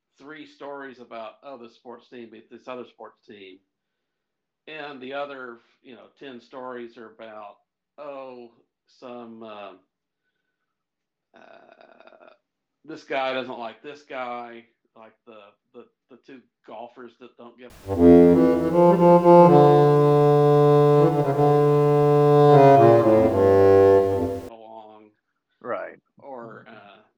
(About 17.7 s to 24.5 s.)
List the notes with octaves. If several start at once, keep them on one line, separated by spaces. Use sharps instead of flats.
G2
F2
E3
E3
F3
G3
F3
F3
E3
D3
E3
D3
C#3
D3
C#3
A#2
A2
F2
G2
G2
F2